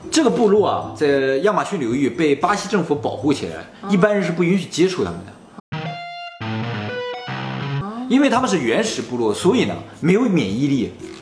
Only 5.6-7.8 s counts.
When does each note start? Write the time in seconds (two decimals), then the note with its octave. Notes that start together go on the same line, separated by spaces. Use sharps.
5.73 D#3
5.86 F5
6.41 A2
6.63 A#2
6.74 G#2
6.89 B4
7.14 F#5
7.27 C2
7.62 C#3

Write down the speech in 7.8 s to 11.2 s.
因为他们是原始部落，所以呢没有免疫力。